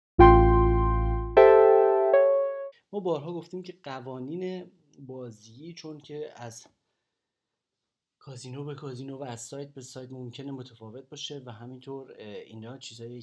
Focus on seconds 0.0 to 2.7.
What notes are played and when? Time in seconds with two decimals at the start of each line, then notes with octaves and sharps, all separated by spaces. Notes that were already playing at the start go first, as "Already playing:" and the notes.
0.18 A1 F4 G5 C6
1.37 G4 A4 C5 E5 G5 A5
2.13 C#5